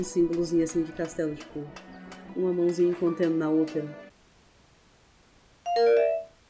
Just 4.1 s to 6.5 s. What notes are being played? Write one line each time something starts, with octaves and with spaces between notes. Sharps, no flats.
F5
A#4
D5
E5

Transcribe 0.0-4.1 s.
símbolozinho assim de castelo, tipo, uma mãozinha contendo na outra.